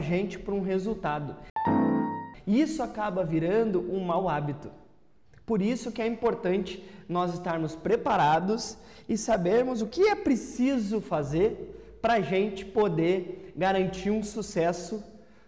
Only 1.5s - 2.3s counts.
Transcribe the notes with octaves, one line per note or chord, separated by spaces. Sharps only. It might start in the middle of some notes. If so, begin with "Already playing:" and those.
A5
G2 E3 A3 C4 A#5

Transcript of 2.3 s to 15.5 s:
E isso acaba virando um mau hábito. Por isso que é importante nós estarmos preparados e sabermos o que é preciso fazer para a gente poder garantir um sucesso